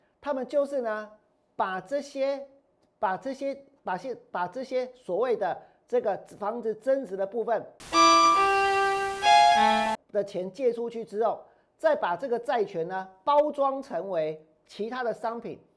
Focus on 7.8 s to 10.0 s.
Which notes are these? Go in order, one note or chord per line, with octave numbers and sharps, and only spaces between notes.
E4 D6
G4
F5 G#5
A3